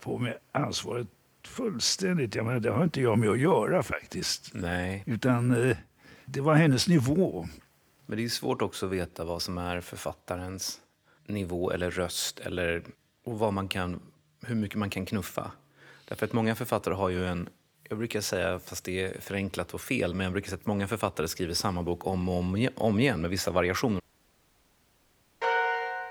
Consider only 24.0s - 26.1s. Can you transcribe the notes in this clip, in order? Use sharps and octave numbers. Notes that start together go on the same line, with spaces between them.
A#4 C5 F#5 F#6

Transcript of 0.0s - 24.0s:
på mig ansvaret fullständigt. Jag menar, det har inte jag med att göra faktiskt. Nej, Utan eh, det var hennes nivå. men det är svårt också att veta vad som är författarens nivå eller röst eller, och vad man kan hur mycket man kan knuffa. Därför att många författare har ju en jag brukar säga, fast det är förenklat och fel, men jag brukar säga att många författare skriver samma bok om och om, om igen med vissa variationer.